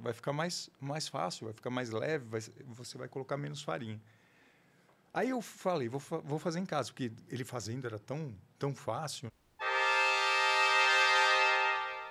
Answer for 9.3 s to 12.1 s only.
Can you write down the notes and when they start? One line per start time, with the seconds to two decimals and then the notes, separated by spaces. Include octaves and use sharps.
9.61 G4 A#4 C5 D#5 A5